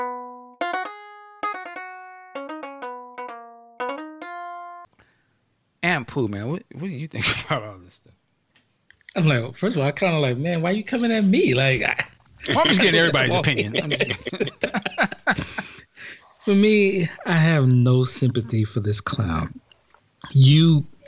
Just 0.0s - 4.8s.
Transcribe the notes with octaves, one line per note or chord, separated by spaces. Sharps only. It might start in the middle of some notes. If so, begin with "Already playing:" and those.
Already playing: B3
F4
F#4
G#4
G#4
F#4
F4
F#4
C#4
D#4
C#4
B3
B3
A#3
B3
C#4
D#4
F4